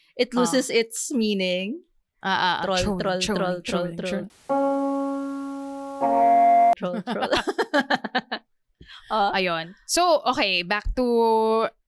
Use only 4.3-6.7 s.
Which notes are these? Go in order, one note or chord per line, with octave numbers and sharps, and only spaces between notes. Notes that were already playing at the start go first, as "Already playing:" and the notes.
C#4
A#3 C#4